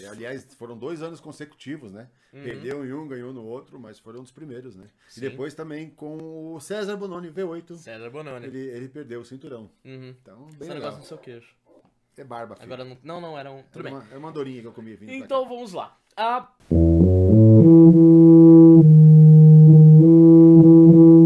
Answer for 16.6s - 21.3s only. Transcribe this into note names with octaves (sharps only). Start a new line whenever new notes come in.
E2
F#2
A2
E3
E3
D#3
D#3
E3
E3
E3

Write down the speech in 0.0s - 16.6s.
E, aliás, foram dois anos consecutivos, né? Uhum. Perdeu em um, ganhou no outro, mas foram dos primeiros, né? Sim. E depois também com o César Bononi, V8. César Bononi. Ele, ele perdeu o cinturão. Uhum. Então, bem Esse legal. negócio no seu queijo. É barba, filho. Agora não... Não, não, era um... Tudo era, bem. uma, era uma andorinha que eu comia vindo Então vamos lá. Ah,